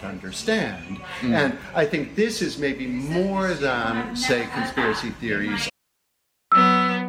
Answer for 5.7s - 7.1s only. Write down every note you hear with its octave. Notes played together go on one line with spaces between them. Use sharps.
F#3 B3 E6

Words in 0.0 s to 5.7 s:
understand. Mm. And I think this is maybe more than, say, conspiracy theories